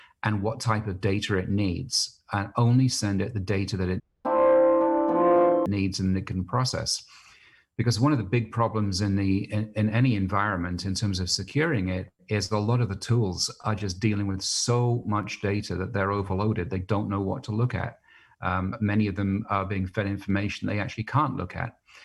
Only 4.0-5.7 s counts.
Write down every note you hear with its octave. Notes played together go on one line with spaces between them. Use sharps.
C4 D4 E4
D4
F3 B3 F4
E4 C6 C#6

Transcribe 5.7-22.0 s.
needs and it can process. Because one of the big problems in the in, in, any environment in terms of securing it is a lot of the tools are just dealing with so much data that they're overloaded. They don't know what to look at. Um, many of them are being fed information they actually can't look at